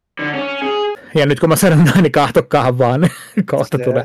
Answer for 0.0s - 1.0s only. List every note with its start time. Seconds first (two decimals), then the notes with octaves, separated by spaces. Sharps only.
0.19 D3
0.34 C#4
0.62 G#4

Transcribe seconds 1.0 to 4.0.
Ja nyt kun mä sanon näin, niin kahtokaan vaan, niin kohta se, tulee.